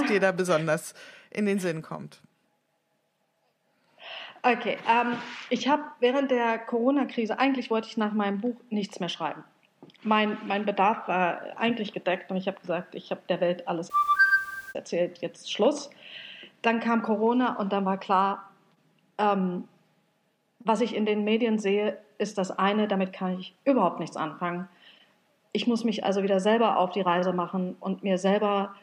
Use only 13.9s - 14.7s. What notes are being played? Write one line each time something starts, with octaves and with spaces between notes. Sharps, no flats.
D6
D6
G6